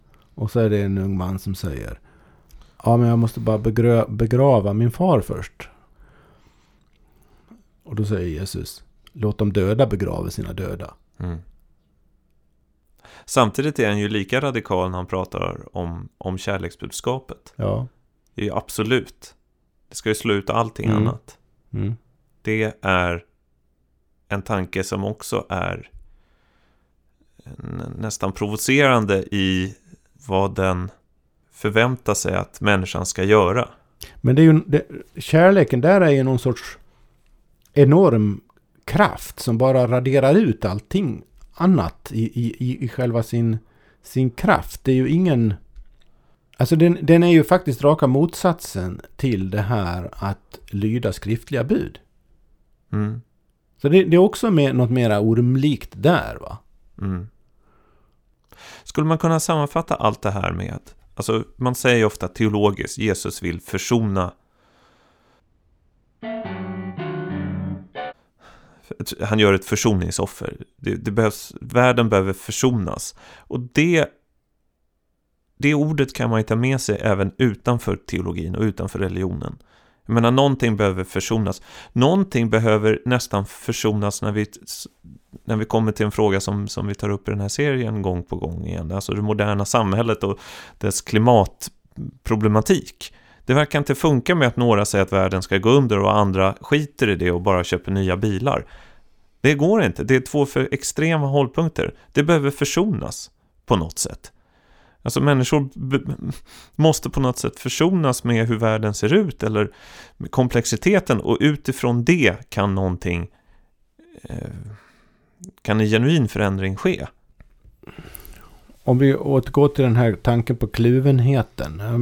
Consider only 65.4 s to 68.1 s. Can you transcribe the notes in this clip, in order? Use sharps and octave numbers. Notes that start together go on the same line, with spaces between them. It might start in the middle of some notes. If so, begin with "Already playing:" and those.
A#3 A4 E5 F5
G2 F#3 G4 A5
D3 D#3 F#3 F4 F#4
F#2 D3 G#3 D4
A4 C5 D5 F#5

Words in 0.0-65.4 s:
Och så är det en ung man som säger. Ja, men jag måste bara begrava min far först. Och då säger Jesus. Låt de döda begrava sina döda. Mm. Samtidigt är han ju lika radikal när han pratar om, om kärleksbudskapet. Ja. Det är ju absolut. Det ska ju slå ut allting Mm. annat. Mm. Det är en tanke som också är nä- nästan provocerande i vad den förväntar sig att människan ska göra. Men det är ju, det, kärleken där är ju någon sorts enorm kraft som bara raderar ut allting annat i, i, i- själva sin, sin kraft. Det är ju ingen... Alltså den, den är ju faktiskt raka motsatsen till det här att lyda skriftliga bud. Mm, Så det, det är också med, något mera ormlikt där va? mm. Skulle man kunna sammanfatta allt det här med att, alltså man säger ju ofta teologiskt, Jesus vill försona